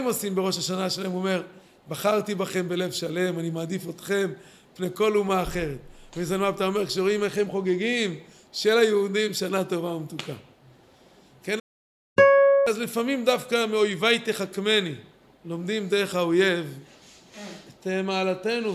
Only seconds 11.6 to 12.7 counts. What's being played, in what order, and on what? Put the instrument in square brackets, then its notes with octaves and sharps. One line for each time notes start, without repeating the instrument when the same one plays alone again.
[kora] C#5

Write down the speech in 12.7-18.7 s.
אז לפעמים דווקא מאויביי תחכמני, לומדים דרך האויב את אה, מעלתנו